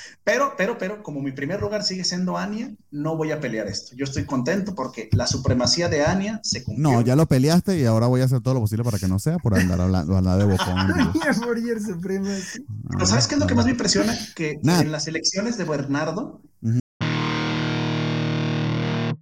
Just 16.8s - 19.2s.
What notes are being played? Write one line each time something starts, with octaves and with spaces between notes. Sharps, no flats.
A#2 D#3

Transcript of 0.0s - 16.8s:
pero, pero, pero, como mi primer lugar sigue siendo Anya, no voy a pelear esto. Yo estoy contento porque la supremacía de Anya se cumplió. No, ya lo peleaste y ahora voy a hacer todo lo posible para que no sea por andar hablando hablar de bocón. Pero ¿sabes qué es lo que más me impresiona? Que en las elecciones de Bernardo, Ujú.